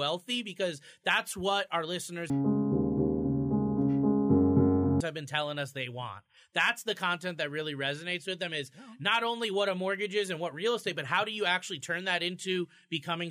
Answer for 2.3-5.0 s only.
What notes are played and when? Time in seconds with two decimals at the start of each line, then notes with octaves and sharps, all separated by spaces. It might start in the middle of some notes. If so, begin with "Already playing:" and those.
Already playing: C#3
2.44 G#3
2.71 D#2
2.97 D#2
3.24 C#3
3.51 G#3
3.77 C#3
4.03 G#3
4.30 F#2
4.57 F#2
4.83 C#3